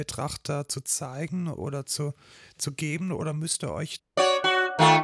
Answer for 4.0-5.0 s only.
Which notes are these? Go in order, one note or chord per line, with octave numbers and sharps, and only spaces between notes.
F#4 C#5 D5
F#4
D#3 A3 F4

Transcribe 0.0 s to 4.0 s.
Betrachter zu zeigen oder zu, zu geben oder müsst ihr euch